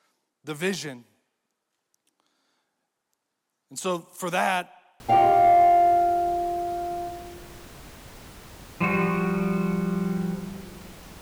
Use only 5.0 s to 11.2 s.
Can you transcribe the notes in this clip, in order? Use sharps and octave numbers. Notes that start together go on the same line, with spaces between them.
F4 G4 B4 D#5 F5 G5
F3 G3 F#4